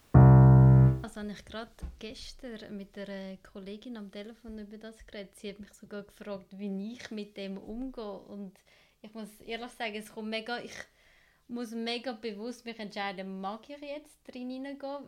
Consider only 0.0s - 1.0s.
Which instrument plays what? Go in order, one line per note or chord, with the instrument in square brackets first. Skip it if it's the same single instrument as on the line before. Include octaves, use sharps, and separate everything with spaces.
[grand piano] C2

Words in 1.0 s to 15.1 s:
Das habe ich gerade gestern mit einer Kollegin am Telefon über das geredet. Sie hat mich sogar gefragt, wie ich mit dem umgehe. Und ich muss ehrlich sagen, es kommt mega... Ich muss mega bewusst mich entscheiden, mag ich jetzt drin hineingehen?